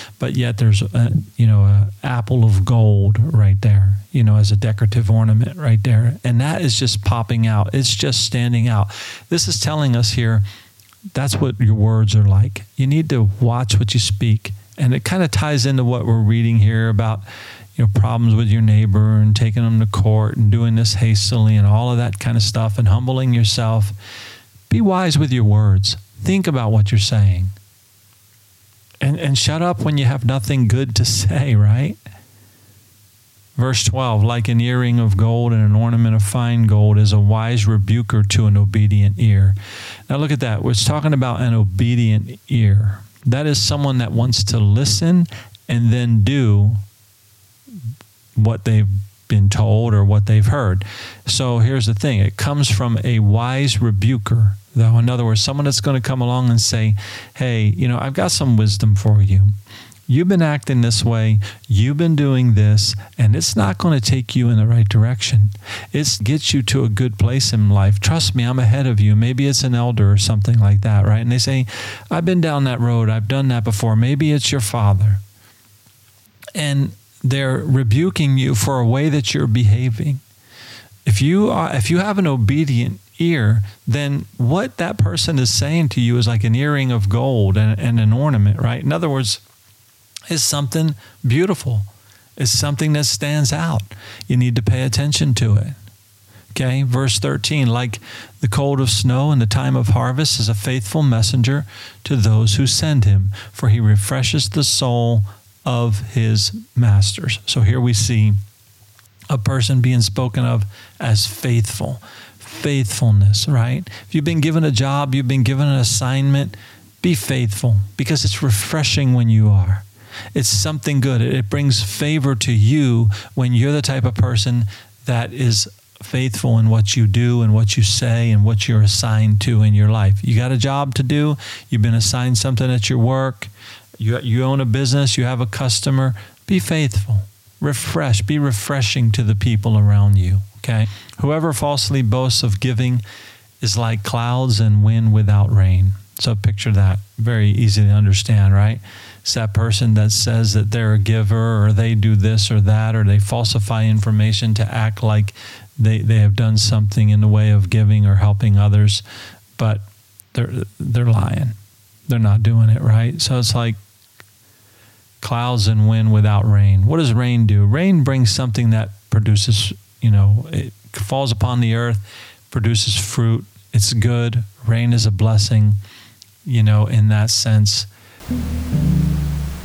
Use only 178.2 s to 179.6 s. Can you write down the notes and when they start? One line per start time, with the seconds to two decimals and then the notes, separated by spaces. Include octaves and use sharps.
178.28 D#1 B3
178.72 C#2 D3 F3 D4